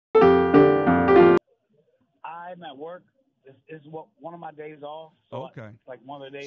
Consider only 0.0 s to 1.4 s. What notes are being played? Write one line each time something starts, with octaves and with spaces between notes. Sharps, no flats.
A4
F2 G4
D3 G4
F2
G4
F4
F3 G4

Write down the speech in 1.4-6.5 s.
I'm at work. This is what one of my days off. So Okay. it's like one of the days.